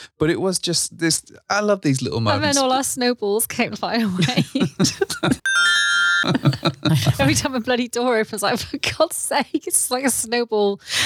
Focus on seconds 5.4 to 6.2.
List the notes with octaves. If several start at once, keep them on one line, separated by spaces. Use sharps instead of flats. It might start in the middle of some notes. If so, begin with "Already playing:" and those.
G6
F6
A6
G#6